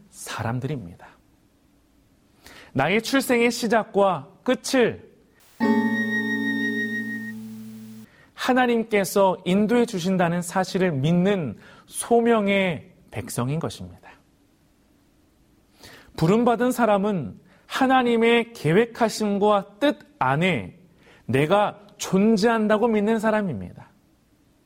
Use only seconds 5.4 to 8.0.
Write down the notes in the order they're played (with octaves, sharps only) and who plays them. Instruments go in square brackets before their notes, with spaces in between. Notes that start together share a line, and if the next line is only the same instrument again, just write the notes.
[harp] A#2 A3 A5 [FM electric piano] A#3 C#4 G#4 [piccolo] A#6